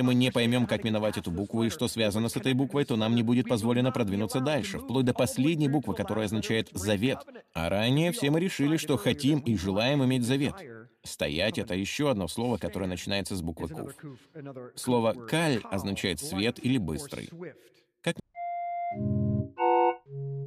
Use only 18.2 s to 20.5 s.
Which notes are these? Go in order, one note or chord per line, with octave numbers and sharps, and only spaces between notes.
F5
F#2 A2 C3 G#3
F4 B4 F#5 A5 A#5
C#3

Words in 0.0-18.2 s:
мы не поймем, как миновать эту букву и что связано с этой буквой, то нам не будет позволено продвинуться дальше, вплоть до последней буквы, которая означает «завет». А ранее все мы решили, что хотим и желаем иметь завет. «Стоять»— это еще одно слово, которое начинается с буквы «кув». Слово «каль» означает «свет» или «быстрый». Как